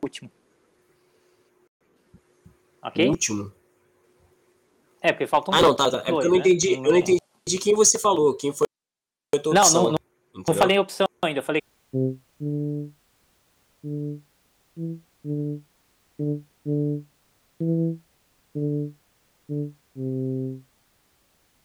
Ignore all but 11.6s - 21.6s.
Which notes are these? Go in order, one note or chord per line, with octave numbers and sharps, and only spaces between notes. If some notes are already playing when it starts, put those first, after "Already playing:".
C3
D3
D3
E3
D3
D3
D3
E3
D3
D3
C3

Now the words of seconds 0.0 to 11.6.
último. OK? O último. É, porque faltam Ah, não, tá, tá. É porque eu não entendi, né? eu não entendi quem você falou, quem foi a tua não, Não, não, não falei opção ainda, eu falei